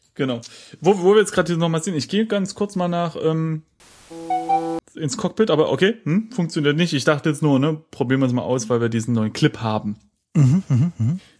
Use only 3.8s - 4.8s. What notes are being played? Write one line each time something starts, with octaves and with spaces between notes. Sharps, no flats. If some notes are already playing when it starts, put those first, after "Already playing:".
E3
F#5
E3 G5